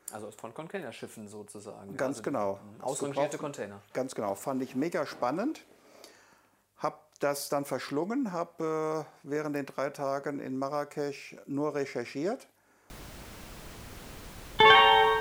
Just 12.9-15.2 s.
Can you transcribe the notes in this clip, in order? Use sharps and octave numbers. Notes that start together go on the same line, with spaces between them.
A4 C#5 G5 A#5